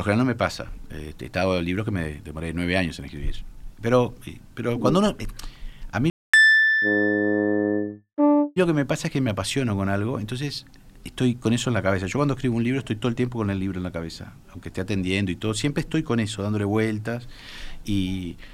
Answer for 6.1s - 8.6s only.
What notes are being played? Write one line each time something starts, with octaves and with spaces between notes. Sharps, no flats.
A6
G#2
D4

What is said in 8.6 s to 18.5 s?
lo que me pasa es que me apasiono con algo, entonces estoy con eso en la cabeza. Yo cuando escribo un libro estoy todo el tiempo con el libro en la cabeza, aunque esté atendiendo y todo, siempre estoy con eso, dándole vueltas y,